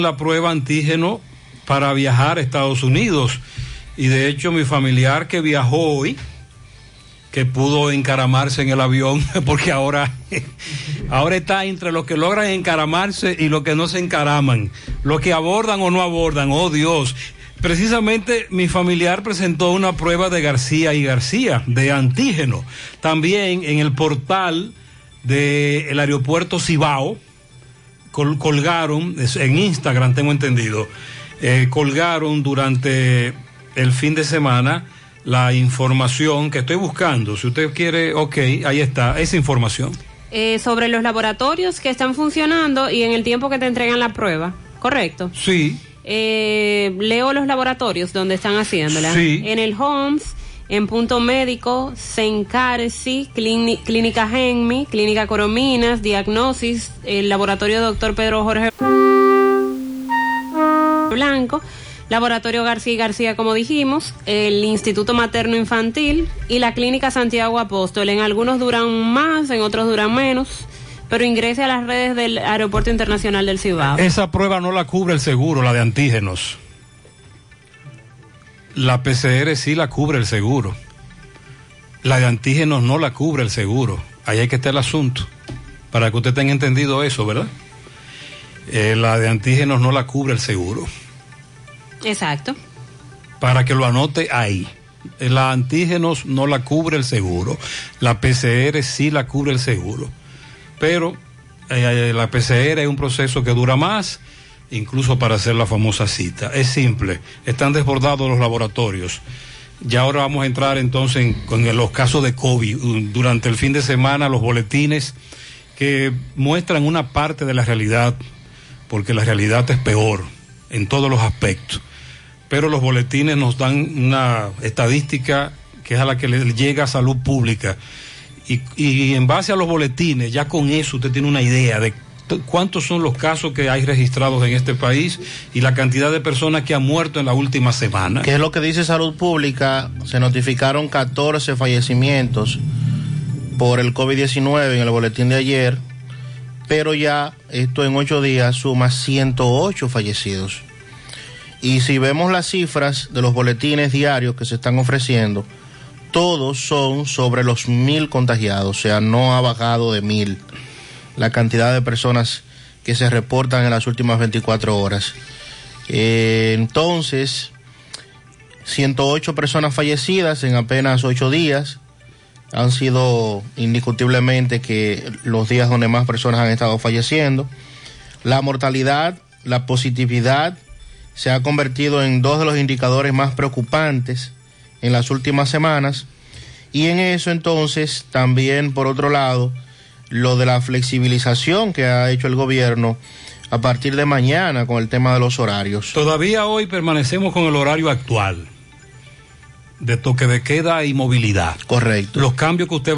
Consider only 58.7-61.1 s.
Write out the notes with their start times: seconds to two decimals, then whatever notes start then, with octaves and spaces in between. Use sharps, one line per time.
58.81 C4 G4
60.10 A#5
60.54 D#4